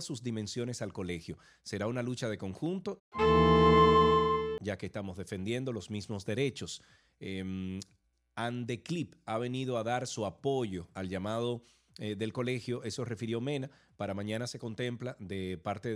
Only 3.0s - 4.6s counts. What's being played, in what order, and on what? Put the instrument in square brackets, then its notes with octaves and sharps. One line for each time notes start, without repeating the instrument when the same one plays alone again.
[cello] D#2 E3 [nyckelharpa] A4 [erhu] C6